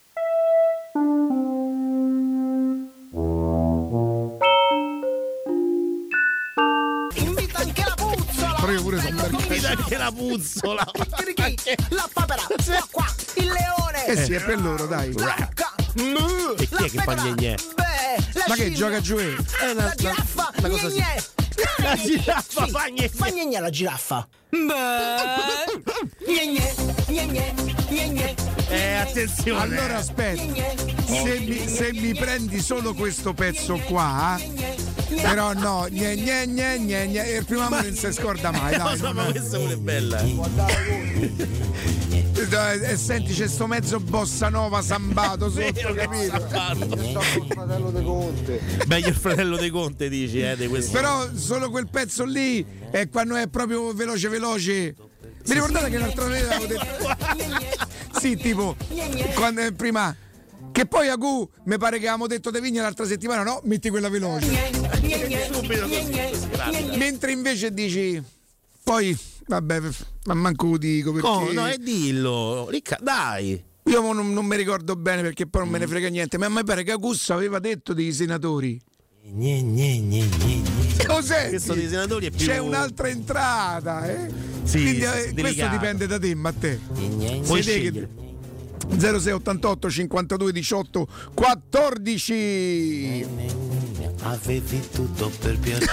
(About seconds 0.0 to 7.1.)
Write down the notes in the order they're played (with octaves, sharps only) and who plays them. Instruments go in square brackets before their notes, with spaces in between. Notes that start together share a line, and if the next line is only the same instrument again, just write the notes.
[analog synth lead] E5
D4
C4
[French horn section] E2
A#2
[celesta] C#5 A#5 E6 C#7 E7 G7
D4
C5
D4 F4
F#6 A6 E7
D4 A#4 A5 D6 G6 F7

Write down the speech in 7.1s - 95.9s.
Invita anche la puzzola. Però io pure sono Invita anche la puzzola. La papera. Qua qua. Il leone. Eh sì, è per loro, dai. La E chi è che fa gne? Beh, la Ma che gioca giù? Eh, la giraffa. una cosa Gne. La giraffa Sì, fa gne gne. Fa gne la giraffa. Beh. Gne gne. Gne gne. Gne gne. Eh, attenzione. Allora aspetta, se mi, se mi prendi solo questo pezzo qua, però no, gne gne gne gne gne, il primo amore non si scorda mai, dai. Cosa, ma pure è bella. E senti c'è sto mezzo bossa nova sambato sotto, capito? fratello De Conte. Meglio il fratello De Conte dici, eh, di questo. Però solo quel pezzo lì è quando è proprio veloce veloce. Mi ricordate che l'altra volta avevo detto Sì, tipo quando è prima che poi a Gu mi pare che avevamo detto De Vigna l'altra settimana, no, metti quella veloce. Subito così. Mentre invece dici poi vabbè, ma manco lo dico perché Oh, no, e dillo. Ricca, dai. io non, non mi ricordo bene perché poi non me ne frega niente, ma a me pare che Agusso aveva detto dei senatori. Gne, gne, gne, gne, gne. Cos'è? Questo dei senatori è più C'è un'altra entrata, eh? Sì, Quindi eh, questo dipende da te. Puoi Siete che- scegliere. 0688 52 18 14 Avevi tutto per piacere.